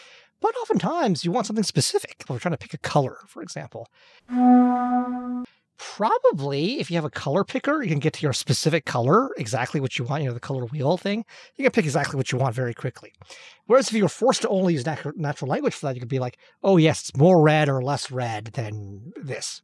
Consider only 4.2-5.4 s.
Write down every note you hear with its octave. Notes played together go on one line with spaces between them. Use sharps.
B3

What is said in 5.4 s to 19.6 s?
probably if you have a color picker, you can get to your specific color, exactly what you want, you know, the color wheel thing. You can pick exactly what you want very quickly. Whereas if you were forced to only use natural, natural language for that, you could be like, oh, yes, it's more red or less red than this.